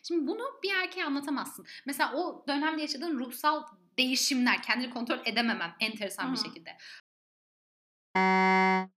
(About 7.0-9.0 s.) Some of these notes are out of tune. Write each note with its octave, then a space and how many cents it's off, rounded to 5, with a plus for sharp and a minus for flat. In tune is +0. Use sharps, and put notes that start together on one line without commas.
F#3 +35